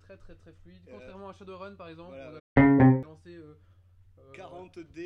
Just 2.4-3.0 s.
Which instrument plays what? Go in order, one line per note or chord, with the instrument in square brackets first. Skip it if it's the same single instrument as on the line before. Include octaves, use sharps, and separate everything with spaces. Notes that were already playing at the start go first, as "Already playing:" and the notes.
[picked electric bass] C#3
C3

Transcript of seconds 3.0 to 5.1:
lancé euh, 40 dés.